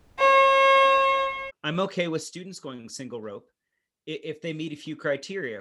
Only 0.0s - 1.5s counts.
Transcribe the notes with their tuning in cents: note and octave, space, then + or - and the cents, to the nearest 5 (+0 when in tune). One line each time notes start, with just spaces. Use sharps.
C#5 -40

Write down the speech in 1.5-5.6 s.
I'm okay with students going single rope if they meet a few criteria.